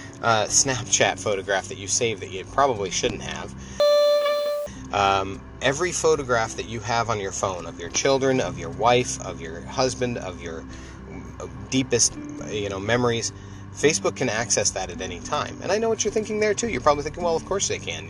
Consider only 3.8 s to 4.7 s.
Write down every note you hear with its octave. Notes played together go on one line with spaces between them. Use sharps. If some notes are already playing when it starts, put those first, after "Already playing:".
Already playing: D5
D5